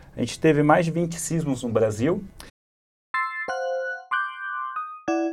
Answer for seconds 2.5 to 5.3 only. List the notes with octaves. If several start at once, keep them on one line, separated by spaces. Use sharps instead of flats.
C6 E6 A6 C7
C5 F5 F#5 F#6
C6 D6 F#6 G6
D#6
E4 D5 F#5 G#6